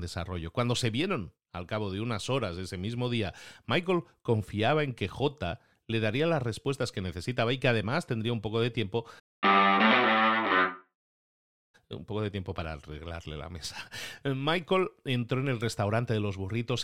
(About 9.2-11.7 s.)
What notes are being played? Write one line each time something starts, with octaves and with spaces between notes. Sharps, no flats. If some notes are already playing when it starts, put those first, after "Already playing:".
G2
A2
B2
A2
G2
F#2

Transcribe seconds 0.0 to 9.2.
desarrollo. Cuando se vieron, al cabo de unas horas ese mismo día, Michael confiaba en que J le daría las respuestas que necesitaba y que además tendría un poco de tiempo,